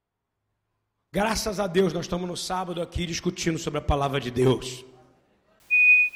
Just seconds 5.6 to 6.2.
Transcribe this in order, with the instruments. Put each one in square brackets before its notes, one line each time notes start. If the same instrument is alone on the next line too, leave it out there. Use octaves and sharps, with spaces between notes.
[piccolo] D#7